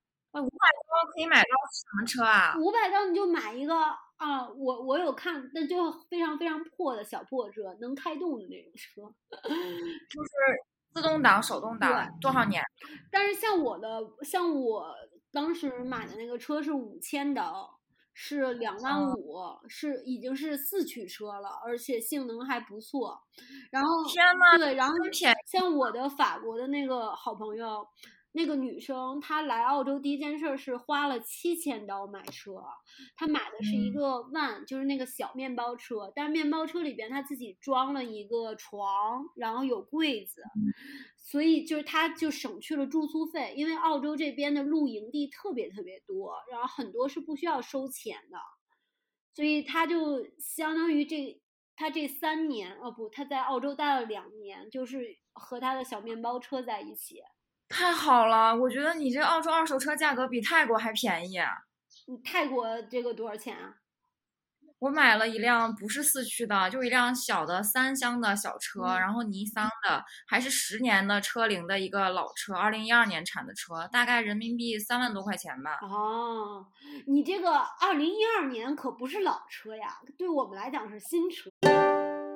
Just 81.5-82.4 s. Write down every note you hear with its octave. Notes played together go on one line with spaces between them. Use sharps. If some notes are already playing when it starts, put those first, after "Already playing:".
D4 G4